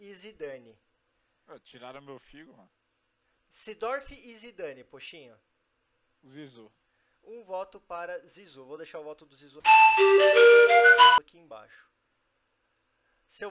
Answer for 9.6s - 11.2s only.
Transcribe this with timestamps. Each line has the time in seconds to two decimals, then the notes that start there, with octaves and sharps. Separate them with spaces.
9.66 A5
9.98 G4
10.19 D5
10.34 A#4
10.68 F5
10.83 F#6
10.98 B5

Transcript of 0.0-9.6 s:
e Zidane. Tiraram meu Figo, mano. Sidorf e Zidane, poxinho. Zizu. Um voto para Zizu. Vou deixar o voto do Zizu